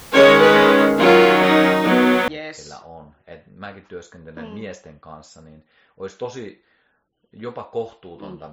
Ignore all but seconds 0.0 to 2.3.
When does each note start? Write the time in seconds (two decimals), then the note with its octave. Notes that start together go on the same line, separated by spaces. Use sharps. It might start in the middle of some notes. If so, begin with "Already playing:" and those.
0.13 D#3 G#3 C#4 C#5
0.42 B4
0.98 D#3 F#3 C#4 F4
1.42 D#4
1.84 F#3 B3